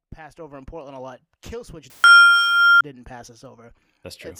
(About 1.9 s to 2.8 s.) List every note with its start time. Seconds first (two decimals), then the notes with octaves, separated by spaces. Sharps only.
2.04 F6